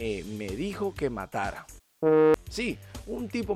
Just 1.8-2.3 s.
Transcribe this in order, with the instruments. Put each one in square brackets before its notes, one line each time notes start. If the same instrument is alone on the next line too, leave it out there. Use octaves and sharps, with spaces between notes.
[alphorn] D#3